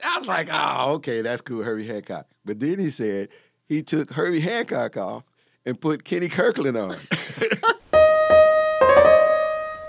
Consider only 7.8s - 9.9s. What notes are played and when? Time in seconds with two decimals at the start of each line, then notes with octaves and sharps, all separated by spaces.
7.93 D#5
8.30 D#5
8.81 C5
8.89 C#5
8.97 D5
9.05 D#5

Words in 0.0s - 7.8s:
I was like, oh, okay, that's cool, Herbie Hancock. But then he said he took Herbie Hancock off and put Kenny Kirkland on.